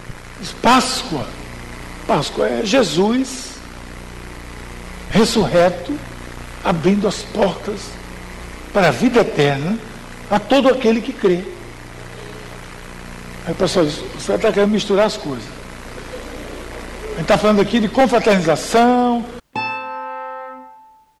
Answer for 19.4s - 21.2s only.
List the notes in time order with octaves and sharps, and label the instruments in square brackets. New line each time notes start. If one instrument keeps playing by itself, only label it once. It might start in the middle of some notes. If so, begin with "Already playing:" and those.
[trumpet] C4 [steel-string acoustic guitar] A5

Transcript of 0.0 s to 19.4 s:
Diz, Páscoa. Páscoa é Jesus ressurreto, abrindo as portas para a vida eterna a todo aquele que crê. Aí o pessoal diz, você está querendo misturar as coisas. A gente está falando aqui de confraternização,